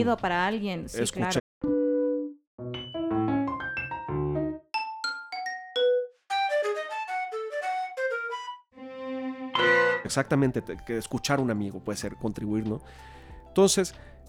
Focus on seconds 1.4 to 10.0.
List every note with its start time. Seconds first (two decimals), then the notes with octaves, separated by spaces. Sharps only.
1.64 D4 B4
2.58 B2
2.74 F#7
2.94 E4
3.11 A2
3.28 C#4
3.47 C6
3.60 G6
3.77 E7
3.91 A#5
4.09 D2
4.35 D#4
4.74 A5
5.04 F6
5.32 F#5
5.46 A#6
5.76 B4
6.30 G5
6.50 D5
6.64 G#4
6.75 D#5
6.90 A5
7.08 F#5
7.32 A4
7.51 D5
7.62 F#5
7.97 C5
8.10 A#4
8.31 B5
8.76 C4
9.55 A#2 F3 B4 C6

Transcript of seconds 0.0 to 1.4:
oído para alguien. Sí, escuchar claro.